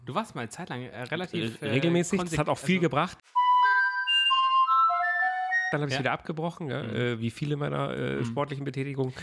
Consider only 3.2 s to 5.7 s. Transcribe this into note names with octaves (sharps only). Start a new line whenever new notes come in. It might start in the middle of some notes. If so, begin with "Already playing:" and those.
B5
G6
F7
C6
E6
F5
A6
F#5
A#6